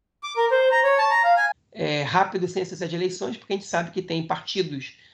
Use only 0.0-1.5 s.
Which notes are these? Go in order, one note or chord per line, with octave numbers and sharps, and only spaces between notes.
D6
A#4
C5
A#5
C#5
A5
A#5
F5
G#5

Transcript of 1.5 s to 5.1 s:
é, rápido, sem necessidade de eleições, porque a gente sabe que tem partidos